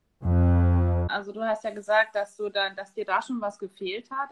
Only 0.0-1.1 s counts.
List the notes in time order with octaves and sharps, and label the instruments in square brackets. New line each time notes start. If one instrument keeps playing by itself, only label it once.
[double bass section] F2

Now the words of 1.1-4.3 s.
Also du hast ja gesagt, dass du dann, dass dir da schon was gefehlt hat,